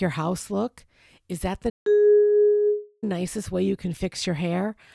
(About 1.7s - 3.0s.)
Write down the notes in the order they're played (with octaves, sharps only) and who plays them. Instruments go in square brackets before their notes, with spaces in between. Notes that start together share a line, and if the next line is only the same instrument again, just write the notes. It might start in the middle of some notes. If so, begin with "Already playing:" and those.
[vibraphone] G#4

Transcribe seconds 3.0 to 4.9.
nicest way you can fix your hair?